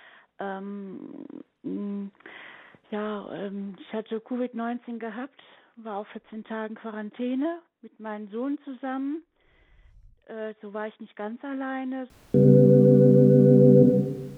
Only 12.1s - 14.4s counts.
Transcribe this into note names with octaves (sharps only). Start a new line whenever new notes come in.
C#3 G3 B3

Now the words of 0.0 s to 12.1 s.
Ähm, ja, ähm, ich hatte Covid-19 gehabt, war auf 14 Tagen Quarantäne mit meinem Sohn zusammen. Äh, so war ich nicht ganz alleine.